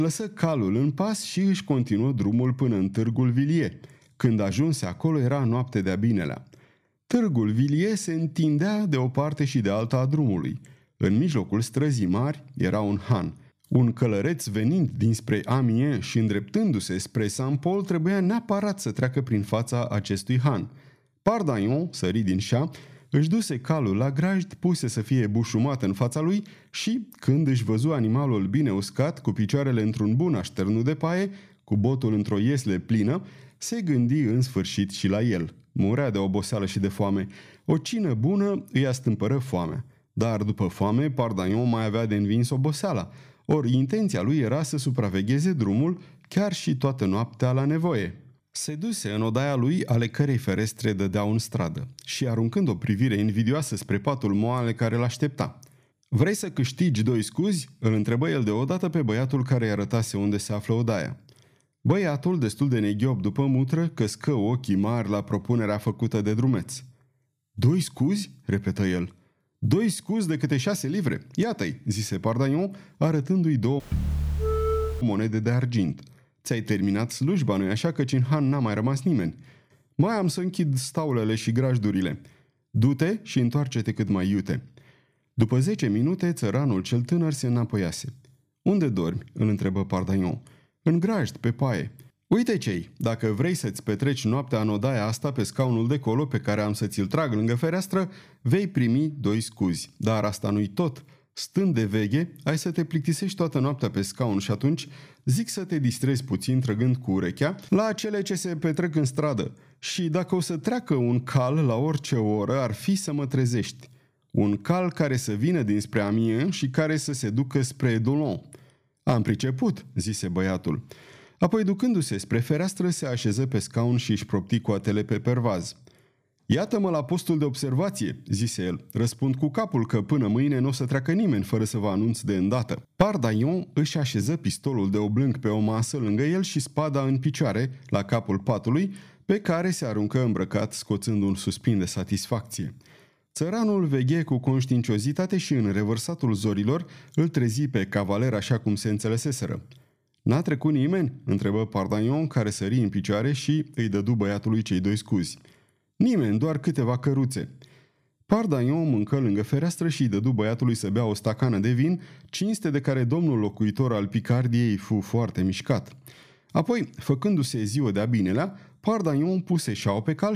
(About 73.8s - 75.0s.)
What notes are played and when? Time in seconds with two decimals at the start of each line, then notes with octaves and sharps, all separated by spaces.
73.92 D1
74.39 A4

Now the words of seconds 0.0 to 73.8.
lăsă calul în pas și își continuă drumul până în târgul Villiers. Când ajunse acolo era noapte de-a binelea. Târgul Villiers se întindea de o parte și de alta a drumului– în mijlocul străzii mari era un han. Un călăreț venind dinspre Amiens și îndreptându-se spre Saint-Paul trebuia neapărat să treacă prin fața acestui han. Pardaion sări din șa, își duse calul la grajd, puse să fie bușumat în fața lui și, când își văzu animalul bine uscat, cu picioarele într-un bun așternut de paie, cu botul într-o iesle plină, se gândi în sfârșit și la el. Murea de oboseală și de foame. O cină bună îi astâmpără foamea. Dar după foame, Pardaion mai avea de învins oboseala. Ori intenția lui era să supravegheze drumul chiar și toată noaptea la nevoie. Se duse în odaia lui, ale cărei ferestre dădeau în stradă, și aruncând o privire invidioasă spre patul moale care l-aștepta. Vrei să câștigi doi scuzi?" îl întrebă el deodată pe băiatul care îi arătase unde se află odaia. Băiatul, destul de neghiob după mutră, căscă ochii mari la propunerea făcută de drumeț. Doi scuzi?" repetă el. Doi scuzi de câte șase livre. Iată-i, zise Pardaion, arătându-i două